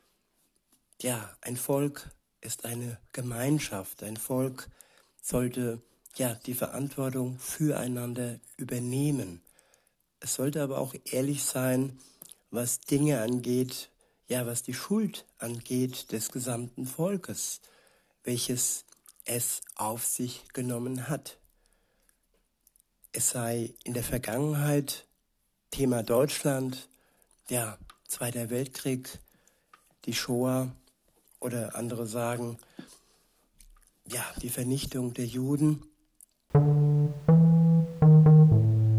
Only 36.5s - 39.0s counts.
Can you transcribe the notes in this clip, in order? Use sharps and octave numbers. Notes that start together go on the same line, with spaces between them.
D3
E3
D#3
D#3
A2